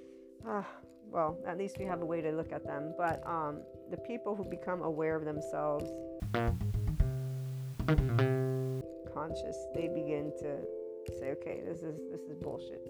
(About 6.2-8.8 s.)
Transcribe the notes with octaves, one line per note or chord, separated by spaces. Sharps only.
G#2
A#2
F2
G#2
G#2
D#3
C3
C3
D#3
C3
A#2
C3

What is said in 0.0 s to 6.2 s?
Ah, well, at least we have a way to look at them. But um, the people who become aware of themselves,